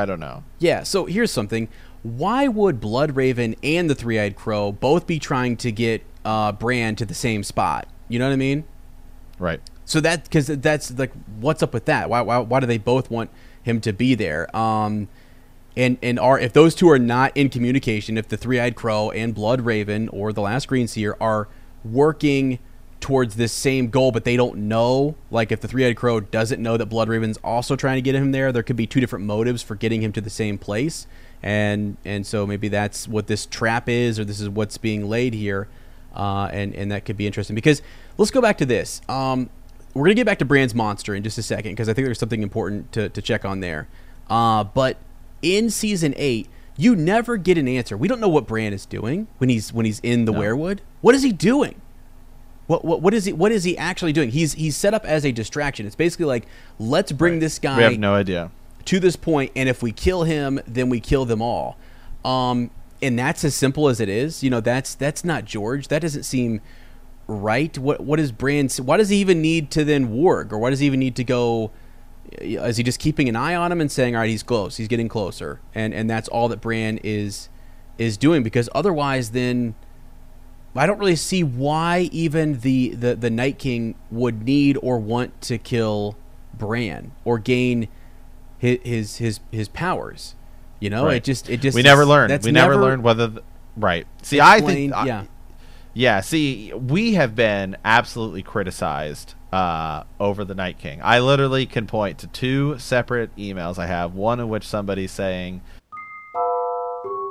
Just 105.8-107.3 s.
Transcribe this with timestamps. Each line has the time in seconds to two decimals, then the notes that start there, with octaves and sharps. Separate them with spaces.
105.92 D#6 C7
106.34 B4 F5 A5 B5 D6 E6
107.04 G4 C#6